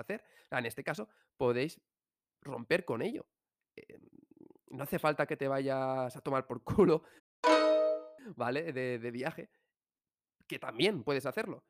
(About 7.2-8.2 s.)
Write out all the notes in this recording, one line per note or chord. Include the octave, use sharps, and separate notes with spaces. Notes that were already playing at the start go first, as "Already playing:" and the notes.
D#4 A4 B4 D#5